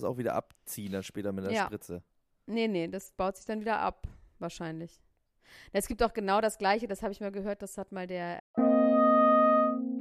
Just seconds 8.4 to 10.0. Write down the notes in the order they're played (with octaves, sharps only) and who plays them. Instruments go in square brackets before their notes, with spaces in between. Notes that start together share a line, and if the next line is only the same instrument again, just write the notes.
[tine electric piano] A#3 C4 [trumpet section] D#5